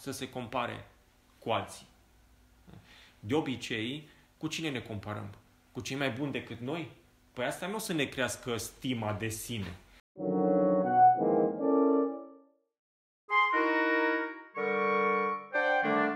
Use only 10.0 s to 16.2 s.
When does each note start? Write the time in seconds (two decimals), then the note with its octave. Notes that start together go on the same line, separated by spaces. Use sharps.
10.19 F#2 D3 D#3 F3 F#3
10.84 B2 F#5
11.17 F2 D#3 E3 G#3 A#3 C4
11.59 C#4 E4 A4 A#4 D5
13.30 G#4 C6
13.53 D#4 E4 F#4 A#4
14.56 D3 G3 A4 A#4 C#6
15.54 D4 C5 D5 F#5 G5
15.83 D3 D#3 G3 A3 A#3 D4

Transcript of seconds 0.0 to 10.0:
Să se compare cu alții. De obicei, cu cine ne comparăm? Cu cei mai buni decât noi? Păi asta nu o să ne crească stima de sine